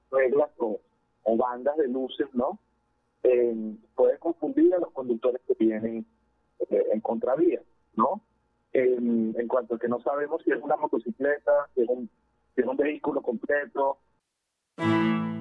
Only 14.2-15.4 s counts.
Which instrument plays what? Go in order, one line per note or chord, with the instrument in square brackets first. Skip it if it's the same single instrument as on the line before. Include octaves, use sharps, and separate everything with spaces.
[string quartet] A2 E3 E4